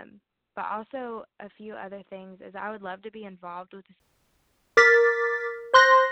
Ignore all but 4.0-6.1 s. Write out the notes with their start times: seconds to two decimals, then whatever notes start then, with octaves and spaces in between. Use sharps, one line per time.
4.77 A#4 D6 A6 B6
5.74 C5 C6 F#6 A#6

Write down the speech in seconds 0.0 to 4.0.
Um, but also a few other things is I would love to be involved with the